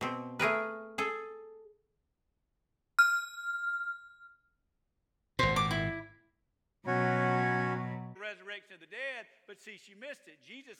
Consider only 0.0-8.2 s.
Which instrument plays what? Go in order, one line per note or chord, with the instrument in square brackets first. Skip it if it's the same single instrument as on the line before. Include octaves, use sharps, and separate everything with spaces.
[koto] B2 C4
A3 G#4 A#4 B4
G#4 A4
[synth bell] F6
[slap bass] G#1 A#2 [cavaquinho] C5
[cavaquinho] D6
E4
[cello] B2 F#3 [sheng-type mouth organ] C#4 F#4 C#5